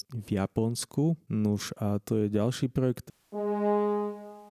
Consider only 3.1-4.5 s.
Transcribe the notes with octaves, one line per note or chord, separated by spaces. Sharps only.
G#3